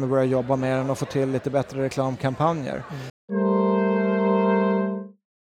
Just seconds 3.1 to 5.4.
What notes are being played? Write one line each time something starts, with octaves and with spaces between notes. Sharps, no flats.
G3 A3 A#4 C5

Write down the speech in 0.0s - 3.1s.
vi börja jobba med den och få till lite bättre reklamkampanjer. Mm.